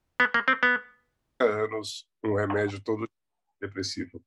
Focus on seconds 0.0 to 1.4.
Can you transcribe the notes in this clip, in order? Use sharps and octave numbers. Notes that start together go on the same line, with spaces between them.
B3
A#3
C4
B3